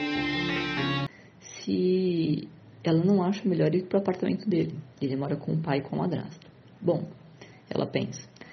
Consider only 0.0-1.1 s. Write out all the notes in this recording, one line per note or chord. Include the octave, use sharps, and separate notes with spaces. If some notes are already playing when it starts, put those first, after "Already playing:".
Already playing: D3 C4
C#2
F3
C#4
F3 C4
C#3 C#4